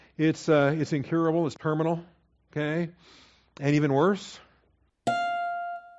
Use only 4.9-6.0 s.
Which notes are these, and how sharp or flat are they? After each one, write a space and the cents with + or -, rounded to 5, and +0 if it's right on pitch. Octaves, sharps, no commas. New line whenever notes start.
F5 +0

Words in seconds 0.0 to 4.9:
It's, uh, it's incurable. It's terminal. Okay. And even worse,